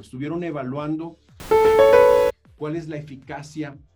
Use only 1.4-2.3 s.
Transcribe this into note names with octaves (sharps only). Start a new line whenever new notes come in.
A4
A4
C#5
B4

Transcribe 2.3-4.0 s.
cuál es la eficacia